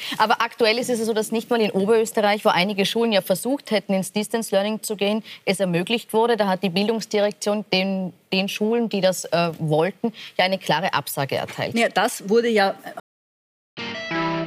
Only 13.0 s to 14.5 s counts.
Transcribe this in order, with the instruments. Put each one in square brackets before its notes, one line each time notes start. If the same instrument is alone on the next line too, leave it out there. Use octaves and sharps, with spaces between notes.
[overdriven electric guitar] G2 A#3
E5
[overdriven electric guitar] E3 G3 [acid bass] E4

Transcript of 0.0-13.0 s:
Aber aktuell ist es so, dass nicht mal in Oberösterreich, wo einige Schulen ja versucht hätten, ins Distance Learning zu gehen, es ermöglicht wurde. Da hat die Bildungsdirektion den den Schulen, die das äh, wollten, ja eine klare Absage erteilt. Ja, das wurde ja